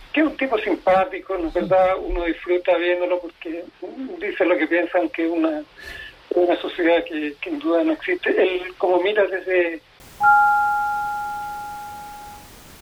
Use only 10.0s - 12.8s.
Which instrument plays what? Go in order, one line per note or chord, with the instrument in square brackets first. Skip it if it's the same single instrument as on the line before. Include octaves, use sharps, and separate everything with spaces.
[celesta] G#5 F6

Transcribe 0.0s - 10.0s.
que es un tipo simpático, ¿no es verdad? Uno disfruta viéndolo porque dice lo que piensan que es una, una sociedad que, que en duda no existe. Él, como mira desde